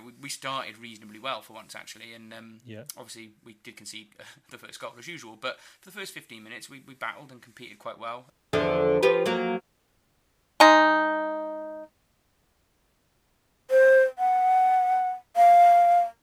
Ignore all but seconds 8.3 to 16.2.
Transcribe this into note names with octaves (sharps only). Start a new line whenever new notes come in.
E2 D3 F3
F3 G4 B4
F#3 A#3
G#3 D#4
C5
F#5
F5